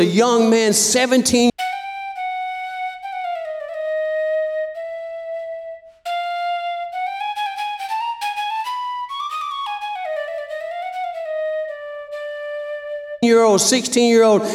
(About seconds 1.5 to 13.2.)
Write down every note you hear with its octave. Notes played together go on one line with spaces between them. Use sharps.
F#5
G5
F#5
G5
F#5
F5
E5
D#5
D5
E5
D#5
E5
F5
F#5
G5
G#5
G#5
G5
G#5
G5
A5
A#5
G#5
G#5
A5
B5
C#6
D6
D#6
D6
C#6
G#5
G#5
F#5
D#5
D5
E5
D5
D#5
E5
F5
F#5
F#5
F5
E5
D#5
D5
D5